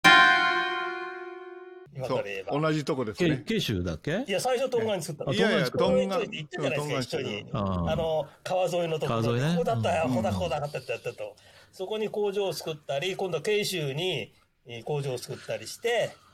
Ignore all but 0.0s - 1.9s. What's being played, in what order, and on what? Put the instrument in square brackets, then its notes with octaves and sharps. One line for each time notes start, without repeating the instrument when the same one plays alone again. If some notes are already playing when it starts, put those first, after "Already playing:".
[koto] F4 F#4 G5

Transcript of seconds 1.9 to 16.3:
うから言えば。同じとこですけね。慶州だっけ？いや、最初、東岸に作ったの。いやいや、東トン東ガ岸に行ってんじゃないですか、一緒に。あの、川沿いのところ川沿いねここだったよ、ここだ、ここだってやったと。そこに工場を作ったり、今度は慶州にえー工場を作ったりして、